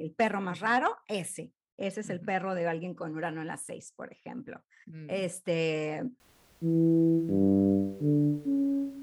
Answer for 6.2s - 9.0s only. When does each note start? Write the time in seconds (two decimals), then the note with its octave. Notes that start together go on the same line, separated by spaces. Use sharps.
6.62 E3
7.29 G2
8.01 D3
8.45 C#4